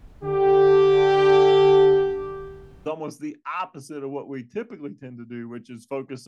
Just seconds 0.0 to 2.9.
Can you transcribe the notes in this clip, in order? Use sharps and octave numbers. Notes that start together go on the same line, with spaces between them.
D3 G4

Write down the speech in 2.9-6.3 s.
almost the opposite of what we typically tend to do, which is focus